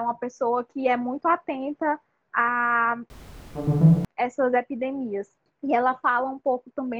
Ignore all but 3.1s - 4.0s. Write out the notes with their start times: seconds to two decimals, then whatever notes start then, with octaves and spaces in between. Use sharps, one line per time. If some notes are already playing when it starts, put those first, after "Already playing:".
3.55 D3
3.67 D3
3.81 E3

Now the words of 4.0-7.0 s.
essas epidemias. E ela fala um pouco também